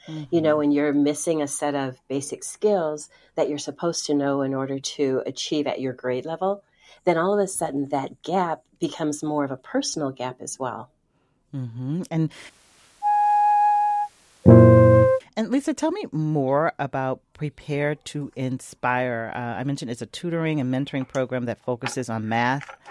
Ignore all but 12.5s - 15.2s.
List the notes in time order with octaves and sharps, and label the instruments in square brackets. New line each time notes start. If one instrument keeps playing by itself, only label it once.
[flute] G#5
[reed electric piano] F#2 A#2 E4 [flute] C5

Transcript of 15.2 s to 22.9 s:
and Lisa, tell me more about Prepare to Inspire. Uh, I mentioned it's a tutoring and mentoring program that focuses on math.